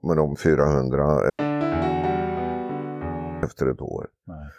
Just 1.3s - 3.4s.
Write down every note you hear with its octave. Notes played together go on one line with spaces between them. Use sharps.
D3 D4
E4
E2
F#4
G3 F#4
B3
D3
E2